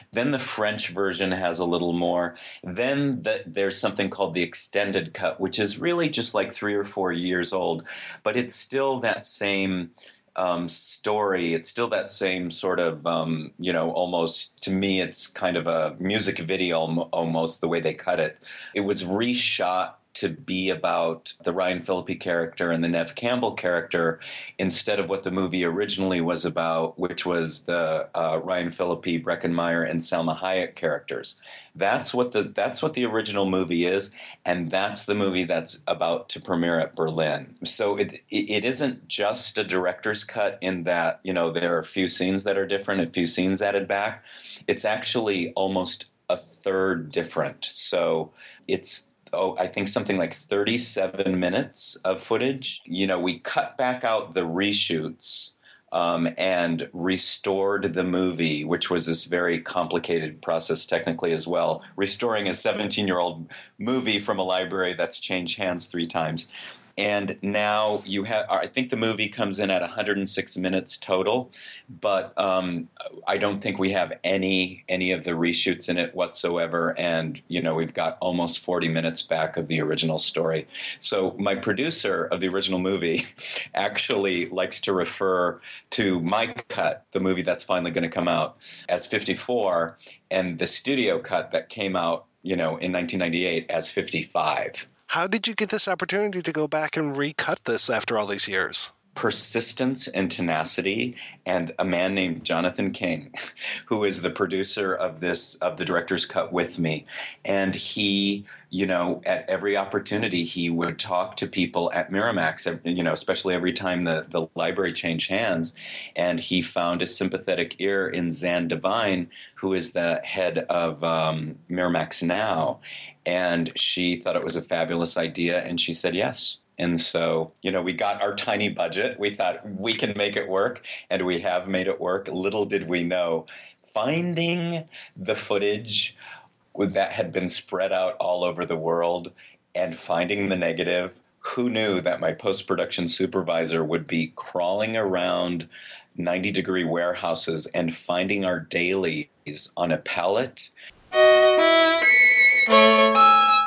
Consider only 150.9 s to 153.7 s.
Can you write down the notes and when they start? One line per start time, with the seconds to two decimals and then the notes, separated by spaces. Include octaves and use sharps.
151.14 F#4 D#5
151.58 E4
152.00 B6 C#7
152.69 A3 C#5
153.14 G#5 E6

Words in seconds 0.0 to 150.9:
Then the French version has a little more. Then the, there's something called the extended cut, which is really just like three or four years old, but it's still that same um, story. It's still that same sort of, um, you know, almost to me, it's kind of a music video almost the way they cut it. It was reshot to be about the Ryan Phillippe character and the Neve Campbell character instead of what the movie originally was about, which was the uh, Ryan Phillippe, Breckin Meyer, and Salma Hayek characters. That's what the that's what the original movie is, and that's the movie that's about to premiere at Berlin. So it it, it isn't just a director's cut in that you know there are a few scenes that are different, a few scenes added back. It's actually almost a third different. So it's oh, I think something like 37 minutes of footage. You know, we cut back out the reshoots um, and restored the movie, which was this very complicated process technically as well. Restoring a 17 year old movie from a library that's changed hands three times. And now you have, I think the movie comes in at 106 minutes total, but um, I don't think we have any any of the reshoots in it whatsoever. And you know, we've got almost 40 minutes back of the original story. So my producer of the original movie actually likes to refer to my cut, the movie that's finally going to come out, as 54, and the studio cut that came out, you know, in 1998 as 55. How did you get this opportunity to go back and recut this after all these years? Persistence and tenacity and a man named Jonathan King who is the producer of this of the director's cut with me. And he you know at every opportunity he would talk to people at Miramax you know especially every time the the library changed hands. And he found a sympathetic ear in Zanne Devine who is the head of um, Miramax now. And she thought it was a fabulous idea and she said yes and so, you know, we got our tiny budget. We thought we can make it work, and we have made it work. Little did we know, finding the footage that had been spread out all over the world and finding the negative. Who knew that my post production supervisor would be crawling around 90 degree warehouses and finding our dailies on a pallet